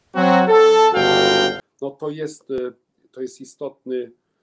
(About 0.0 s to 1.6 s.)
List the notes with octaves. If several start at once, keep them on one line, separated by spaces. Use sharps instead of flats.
F#3 C4 F#4
A4
G1 C#2 D3 F#4 F5 G5